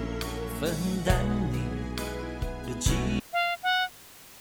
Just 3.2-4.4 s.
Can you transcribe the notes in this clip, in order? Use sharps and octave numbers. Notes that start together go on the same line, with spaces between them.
F5
F#5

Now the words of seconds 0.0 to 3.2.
分担你的寂